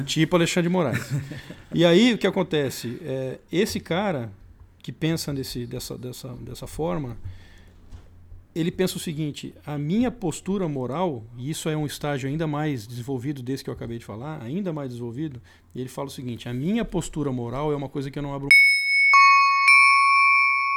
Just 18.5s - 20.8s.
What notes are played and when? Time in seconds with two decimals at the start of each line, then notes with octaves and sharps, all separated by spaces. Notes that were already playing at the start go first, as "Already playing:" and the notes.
18.51 C#7
19.13 C#6
19.68 D7